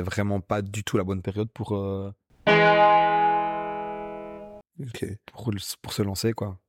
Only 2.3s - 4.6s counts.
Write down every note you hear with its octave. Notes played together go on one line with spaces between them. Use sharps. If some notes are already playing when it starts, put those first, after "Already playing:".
E3 G#3